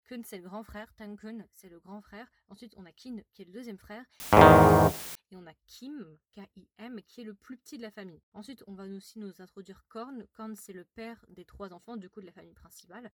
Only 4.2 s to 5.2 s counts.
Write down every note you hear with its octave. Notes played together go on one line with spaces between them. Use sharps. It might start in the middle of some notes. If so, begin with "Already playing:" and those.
E2 G#2 D#3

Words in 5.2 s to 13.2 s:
Et on a Kim, K-I-M, qui est le plus petit de la famille. Ensuite, on va aussi nous introduire Korn. Korn, c'est le père des trois enfants, du coup, de la famille principale.